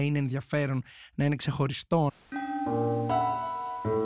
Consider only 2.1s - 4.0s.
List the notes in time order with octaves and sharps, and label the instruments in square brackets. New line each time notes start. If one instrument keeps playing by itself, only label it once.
[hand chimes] C#4 D4 G5
[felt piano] A#2
[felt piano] E5 F#5 [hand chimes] B5 E6
[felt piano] A2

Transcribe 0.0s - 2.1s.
είναι ενδιαφέρον, να είναι ξεχωριστό,